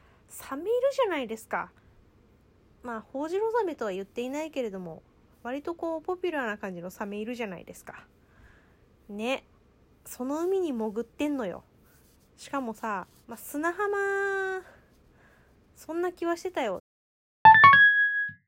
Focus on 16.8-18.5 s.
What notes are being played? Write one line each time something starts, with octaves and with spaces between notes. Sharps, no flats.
A5
A6
C#6
G#6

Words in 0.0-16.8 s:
サメいるじゃないですか。まあホウジロザメとは言っていないけれども割とこうポピュラーな感じのサメいるじゃないですか。ね。その海に潜ってんのよ。しかもさ、まあ、砂浜そんな気はしてたよ。